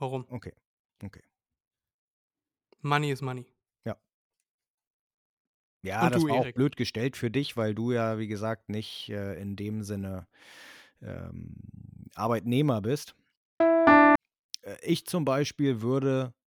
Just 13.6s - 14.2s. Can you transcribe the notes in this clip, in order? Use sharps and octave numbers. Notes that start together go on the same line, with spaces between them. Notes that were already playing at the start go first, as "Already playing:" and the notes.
Already playing: E4
D4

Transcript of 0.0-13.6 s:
warum? Okay. Okay. Money is money. Ja, Und das du, war auch Erik? blöd gestellt für dich, weil du ja, wie gesagt, nicht äh, in dem Sinne ähm, Arbeitnehmer bist.